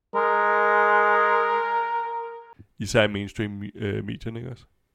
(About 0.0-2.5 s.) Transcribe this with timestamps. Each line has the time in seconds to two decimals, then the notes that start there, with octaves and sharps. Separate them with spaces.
0.15 G#3 A#4